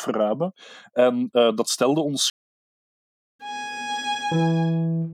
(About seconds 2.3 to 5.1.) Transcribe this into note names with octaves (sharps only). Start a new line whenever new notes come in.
G#5
E3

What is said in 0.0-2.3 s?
verruimen. En uh, dat stelde ons